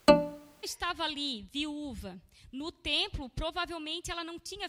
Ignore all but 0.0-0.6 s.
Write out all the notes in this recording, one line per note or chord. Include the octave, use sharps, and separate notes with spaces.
D4